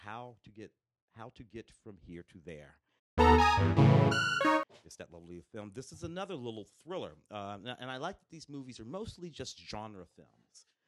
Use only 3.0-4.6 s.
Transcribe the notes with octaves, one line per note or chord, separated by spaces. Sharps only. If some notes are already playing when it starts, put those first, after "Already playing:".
D#2 B3 A4 A#5
G#5 A#5 D#6
E2 G2
F#2 A2 C#3 E3
F6 F#6
D#4 C#5